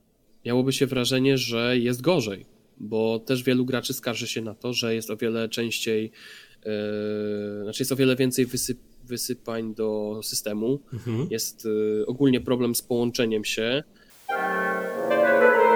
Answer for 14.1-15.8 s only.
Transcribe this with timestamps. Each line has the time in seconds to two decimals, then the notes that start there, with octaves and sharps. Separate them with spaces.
14.29 C3 D#3 F#3 A3 F5 G5
14.93 E2 C#3 F3 A#3
15.08 C5 D5
15.24 B4 C#5
15.40 A4 B4
15.55 E3 A3 A#4 C5